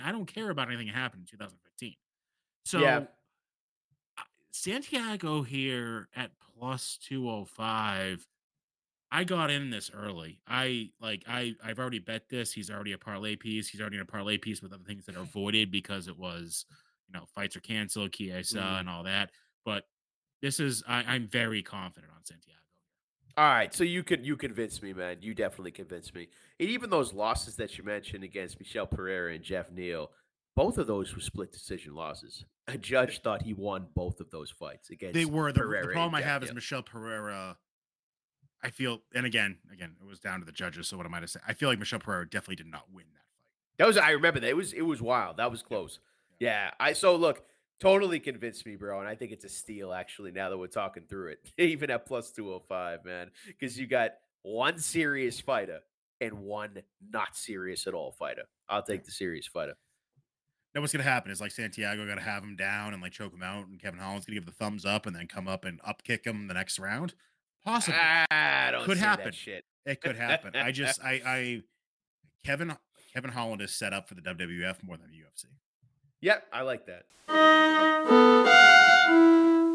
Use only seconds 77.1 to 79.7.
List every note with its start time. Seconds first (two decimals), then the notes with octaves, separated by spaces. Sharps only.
77.31 D#4 D#5
78.07 B3 A4
78.47 F5 F#5
79.05 E4